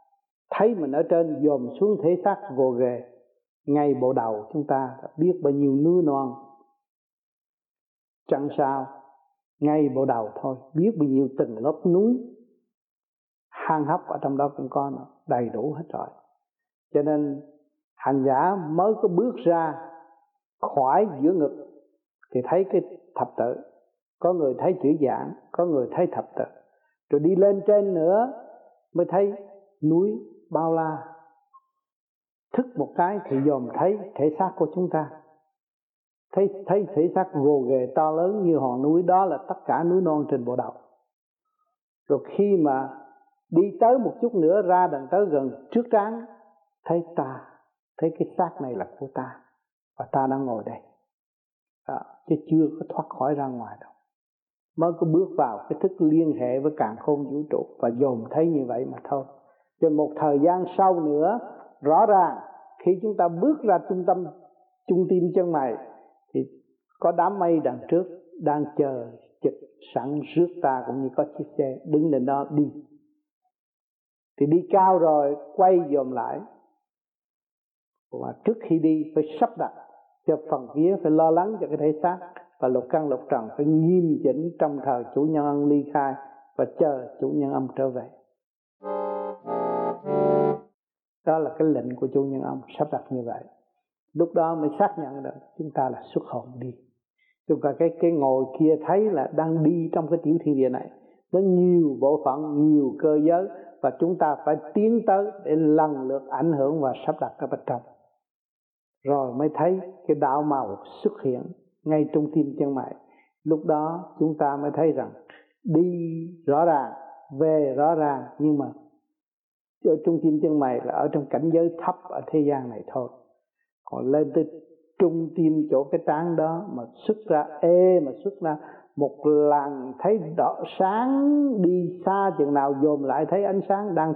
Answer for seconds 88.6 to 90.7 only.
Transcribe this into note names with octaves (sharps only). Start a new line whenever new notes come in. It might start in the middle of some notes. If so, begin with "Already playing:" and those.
G3 D4 G#4 C5
C3 F3 A#3 D4 G#4
D2 D3 G3